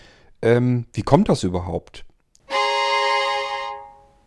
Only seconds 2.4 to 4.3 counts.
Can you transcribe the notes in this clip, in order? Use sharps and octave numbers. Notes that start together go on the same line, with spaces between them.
G#4 C#5 A#5 C6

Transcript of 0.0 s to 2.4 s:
ähm, wie kommt das überhaupt?